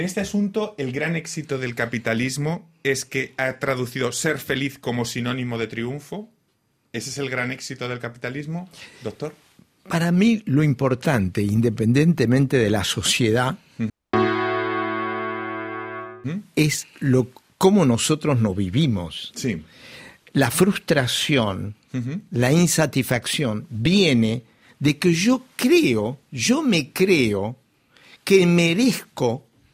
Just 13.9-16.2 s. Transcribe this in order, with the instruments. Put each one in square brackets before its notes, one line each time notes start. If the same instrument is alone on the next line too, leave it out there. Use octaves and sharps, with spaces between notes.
[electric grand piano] A2 F#4